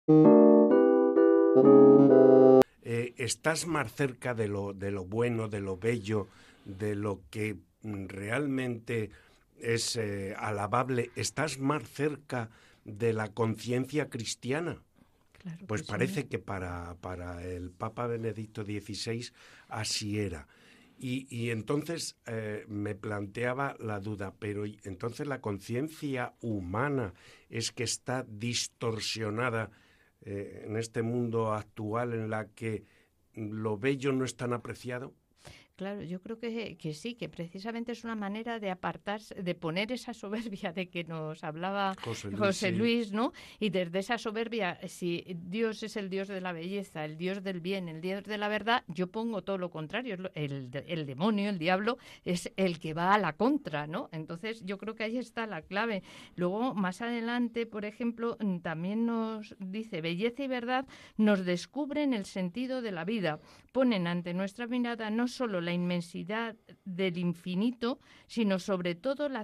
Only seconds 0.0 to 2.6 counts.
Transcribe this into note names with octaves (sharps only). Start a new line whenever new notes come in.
D#3
A3 D4 F#4 A#4 D5
C4 E4 G4 B4
E4 G4 B4
C3
C#3 A3 C4 D#4 G#4 C#5
C#3
C3 D#4 G#4 B4 E5